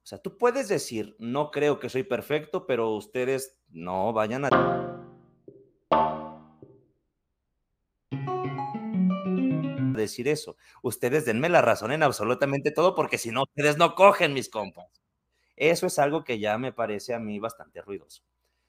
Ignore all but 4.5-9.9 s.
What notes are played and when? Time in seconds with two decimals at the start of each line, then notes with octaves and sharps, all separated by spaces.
4.51 D#2 C3 F3
5.92 D#2 C#5 A5
8.13 C#3
8.27 F#4
8.44 C#3
8.58 G#5
8.74 A3
8.94 F#3
9.10 D5
9.26 F#3
9.38 C4
9.51 D#3
9.64 C#4
9.78 C3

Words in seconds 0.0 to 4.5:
O sea, tú puedes decir, no creo que soy perfecto, pero ustedes no vayan a